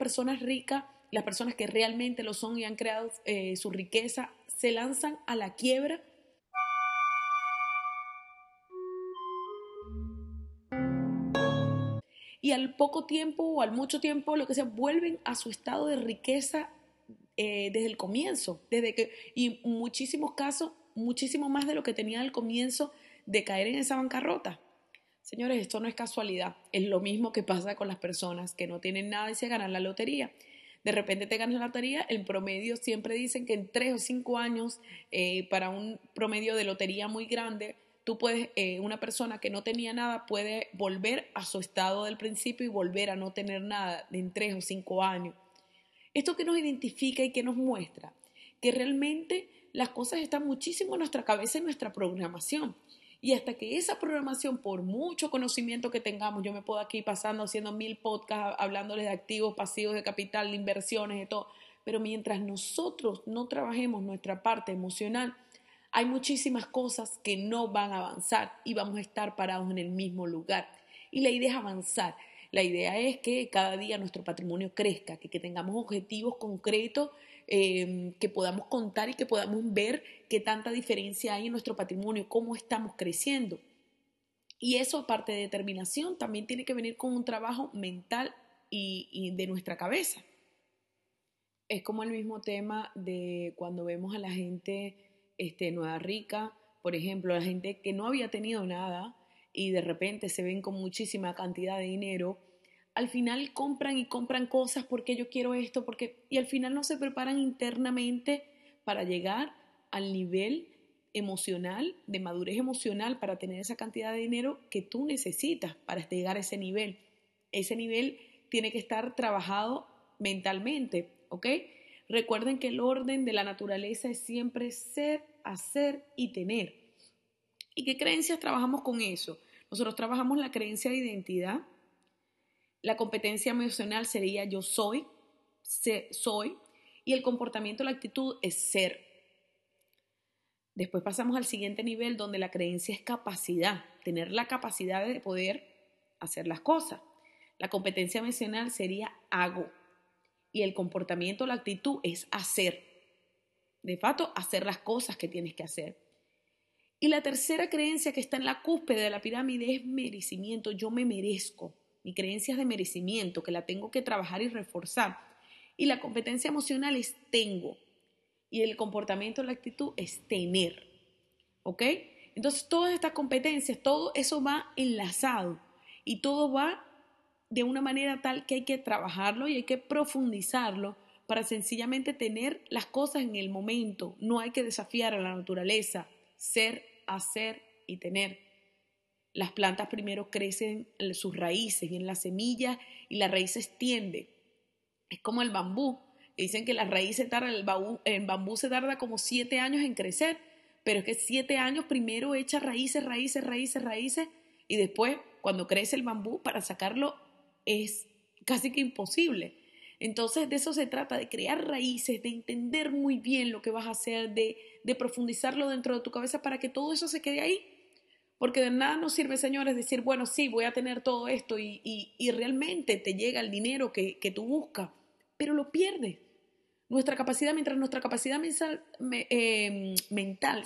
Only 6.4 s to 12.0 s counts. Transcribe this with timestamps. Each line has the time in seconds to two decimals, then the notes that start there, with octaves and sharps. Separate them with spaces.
6.55 F#5 D6
8.71 F#4
9.15 C6
9.48 G#4
9.85 D2
10.72 D2 C#3 F3 C4
11.35 D2 A2 D3 C#5